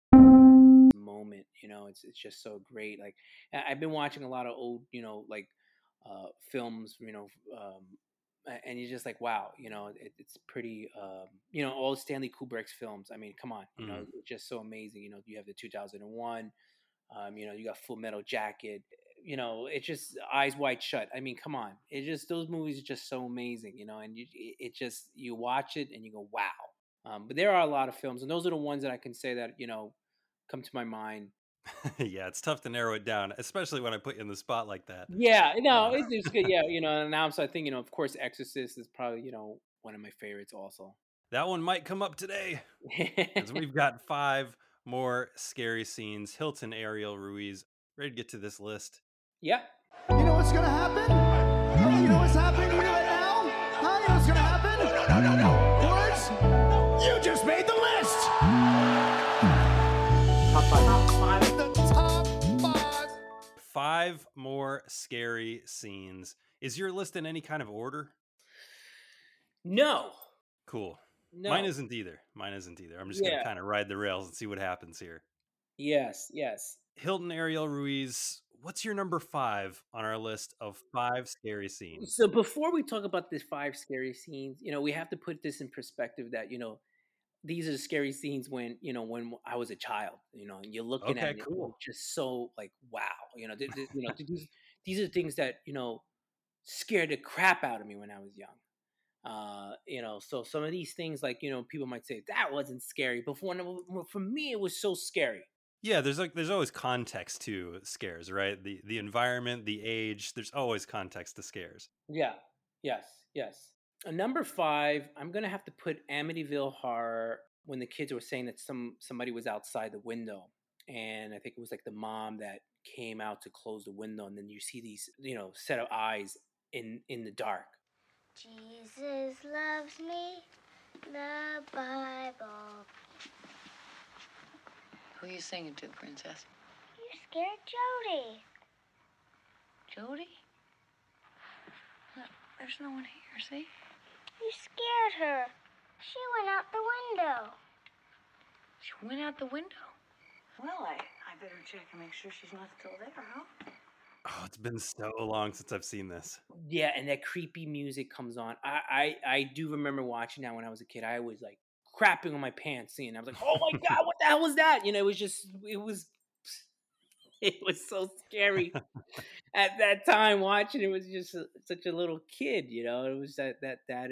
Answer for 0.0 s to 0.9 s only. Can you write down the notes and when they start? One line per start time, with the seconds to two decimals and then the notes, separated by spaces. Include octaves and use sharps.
0.13 C4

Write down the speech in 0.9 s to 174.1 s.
moment. You know, it's it's just so great. Like I've been watching a lot of old, you know, like uh, films, you know, um, and you're just like, wow, you know, it, it's pretty, um, you know, all Stanley Kubrick's films. I mean, come on, you mm. know, mm-hmm. it's just so amazing. You know, you have the 2001, um, you know, you got Full Metal Jacket. You know, it's just Eyes Wide Shut. I mean, come on, it just those movies are just so amazing. You know, and you, it just you watch it and you go, wow. Um, but there are a lot of films, and those are the ones that I can say that you know come to my mind yeah, it's tough to narrow it down, especially when I put you in the spot like that. Yeah, no, uh, it's good. Yeah, you know, and now I'm so I think you know, of course, Exorcist is probably you know one of my favorites also. That one might come up today because we've got five more scary scenes. Hilton, Ariel, Ruiz, ready to get to this list. Yep. You know what's gonna happen? Oh, you know what's happening right now? Huh? Five more scary scenes. Is your list in any kind of order? No. Cool. No. Mine isn't either. Mine isn't either. I'm just Yeah. gonna kind of ride the rails and see what happens here. Yes, yes. Hilton Ariel Ruiz, what's your number five on our list of five scary mm, scenes? So before we talk about the five scary scenes, you know, we have to put this in perspective that, you know, these are the scary scenes when, you know, when I was a child, you know, and you're looking Okay, at it cool. just so like, wow, you know, th- th- you know, these, these are things that, you know, scared the crap out of me when I was young. Uh, you know, so some of these things, like, you know, people might say that wasn't scary, but for, for me, it was so scary. Yeah, there's like there's always context to scares, right? The the environment, the age, there's always context to scares. Yeah. Yes. Yes. Uh, number five, I'm gonna have to put Amityville Horror when the kids were saying that some somebody was outside the window, and I think it was like the mom that came out to close the window, and then you see these, you know, set of eyes in in the dark. Jesus loves me, the Bible. Who are you singing to, Princess? You scared Jody. Jody? There's no one here, see? You scared her. She went out the window. She went out the window. Well, I, I better check and make sure she's not still there, huh? Oh, it's been so long since I've seen this. Yeah, and that creepy music comes on. I I, I do remember watching that when I was a kid. I was like crapping on my pants seeing. I was like, oh my god, what the hell was that? You know, it was just it was it was so scary at that time watching it was just a, such a little kid you know it was that that that